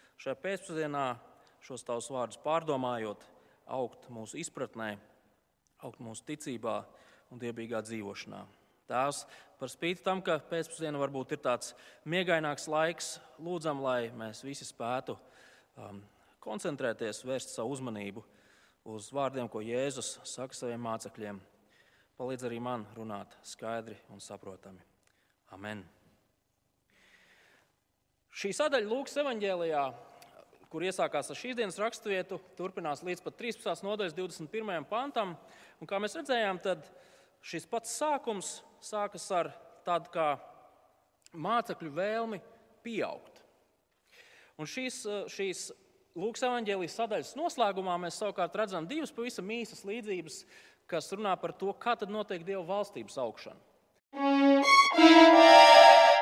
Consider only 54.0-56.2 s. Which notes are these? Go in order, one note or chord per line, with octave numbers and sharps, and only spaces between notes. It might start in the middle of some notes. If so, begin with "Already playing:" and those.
C#4
C#6 C7
D#4 E4 F5
D5 E5 F5 G5 A#5 G#6